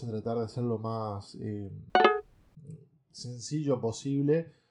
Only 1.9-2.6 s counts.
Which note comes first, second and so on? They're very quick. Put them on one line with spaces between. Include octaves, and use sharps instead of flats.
F#5 A4 G#4